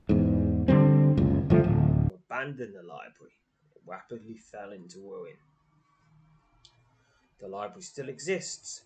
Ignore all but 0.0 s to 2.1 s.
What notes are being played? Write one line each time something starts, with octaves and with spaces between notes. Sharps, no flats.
E2 G#2
D3 D#3 G3 C4
F#1 C#2
G1 F3 A3
D1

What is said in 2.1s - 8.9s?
abandon the library and rapidly fell into ruin. The library still exists,